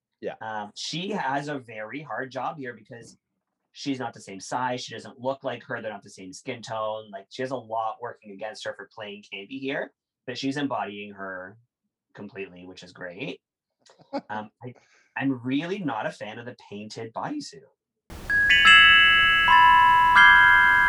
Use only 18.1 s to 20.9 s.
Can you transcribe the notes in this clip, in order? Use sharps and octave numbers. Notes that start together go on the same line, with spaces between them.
G#6
A6 B6 C#7 D#7 F7 F#7
E6 G#6 A6 C7 E7 F#7
B5 C6 A6
D6 F6 G6 G#6 C7 G7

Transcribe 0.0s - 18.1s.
Yeah. Um, she has a very hard job here because she's not the same size. She doesn't look like her. They're not the same skin tone. Like she has a lot working against her for playing Kandy here, but she's embodying her completely, which is great. Um, I, I'm really not a fan of the painted bodysuit.